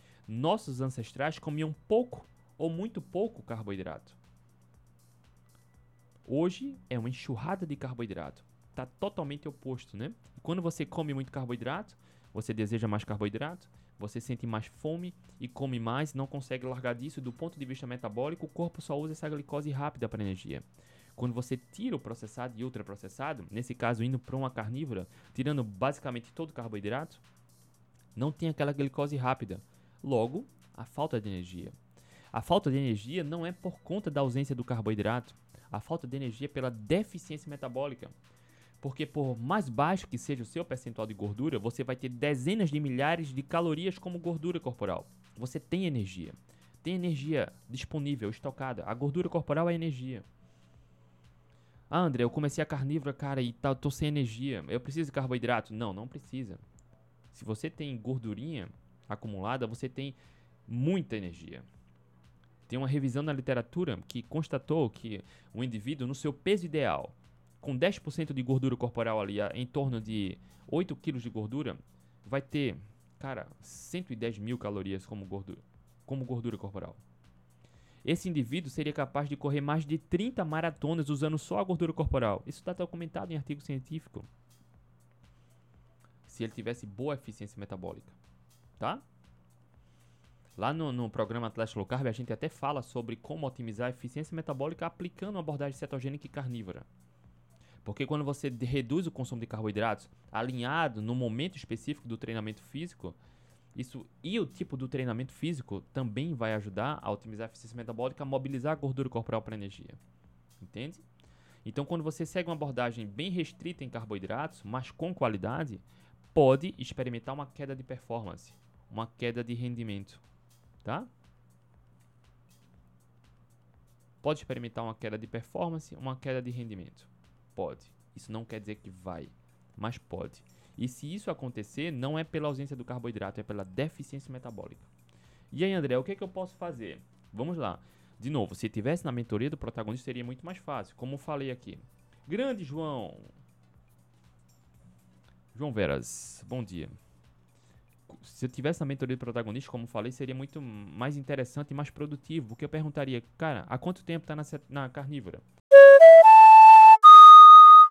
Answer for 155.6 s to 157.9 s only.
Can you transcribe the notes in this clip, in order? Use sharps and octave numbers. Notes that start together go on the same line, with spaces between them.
C#5
E5
A5
D#6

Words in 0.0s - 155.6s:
Nossos ancestrais comiam pouco ou muito pouco carboidrato. Hoje é uma enxurrada de carboidrato. Está totalmente oposto, né? Quando você come muito carboidrato, você deseja mais carboidrato, você sente mais fome e come mais, não consegue largar disso. Do ponto de vista metabólico, o corpo só usa essa glicose rápida para energia. Quando você tira o processado e ultraprocessado, nesse caso indo para uma carnívora, tirando basicamente todo o carboidrato, não tem aquela glicose rápida. Logo, a falta de energia. A falta de energia não é por conta da ausência do carboidrato. A falta de energia é pela deficiência metabólica. Porque por mais baixo que seja o seu percentual de gordura, você vai ter dezenas de milhares de calorias como gordura corporal. Você tem energia. Tem energia disponível, estocada. A gordura corporal é energia. Ah, André, eu comecei a carnívora, cara, e tá, tô sem energia. Eu preciso de carboidrato? Não, não precisa. Se você tem gordurinha acumulada, você tem muita energia. Tem uma revisão na literatura que constatou que o indivíduo, no seu peso ideal, com 10% de gordura corporal ali, em torno de 8 kg de gordura, vai ter, cara, 110 mil calorias como gordura, como gordura corporal. Esse indivíduo seria capaz de correr mais de 30 maratonas usando só a gordura corporal. Isso está documentado em artigo científico. Se ele tivesse boa eficiência metabólica, tá? Lá no, no programa Atlético Low Carb, a gente até fala sobre como otimizar a eficiência metabólica aplicando uma abordagem cetogênica e carnívora. Porque quando você reduz o consumo de carboidratos alinhado no momento específico do treinamento físico, isso e o tipo do treinamento físico também vai ajudar a otimizar a eficiência metabólica, a mobilizar a gordura corporal para energia. Entende? Então, quando você segue uma abordagem bem restrita em carboidratos, mas com qualidade, pode experimentar uma queda de performance, uma queda de rendimento, tá? Pode experimentar uma queda de performance, uma queda de rendimento. Pode. Isso não quer dizer que vai, mas pode. E se isso acontecer, não é pela ausência do carboidrato, é pela deficiência metabólica. E aí, André, o que, é que eu posso fazer? Vamos lá. De novo, se tivesse na mentoria do protagonista, seria muito mais fácil. Como falei aqui. Grande João. João Veras, bom dia. Se eu tivesse na mentoria do protagonista, como falei, seria muito mais interessante e mais produtivo. Porque eu perguntaria, cara, há quanto tempo está na, na carnívora?